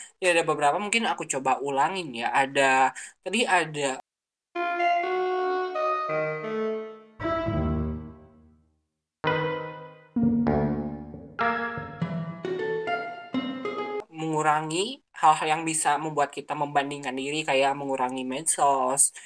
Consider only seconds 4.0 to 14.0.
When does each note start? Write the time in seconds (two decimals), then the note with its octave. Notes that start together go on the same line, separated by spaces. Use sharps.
4.56 F4
4.80 F5
5.03 F#4
5.75 D#5
6.09 D#3
6.43 A3
7.20 E4
7.51 D#2
9.24 D#3 C4 B4
10.16 A#3
10.47 D2
11.39 A#3 G#4 E6 G#6
12.02 E3
12.45 F#4
12.59 A4
12.87 F5
13.34 C4
13.65 G#4
13.78 G#4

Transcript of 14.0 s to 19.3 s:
mengurangi hal-hal yang bisa membuat kita membandingkan diri kayak mengurangi medsos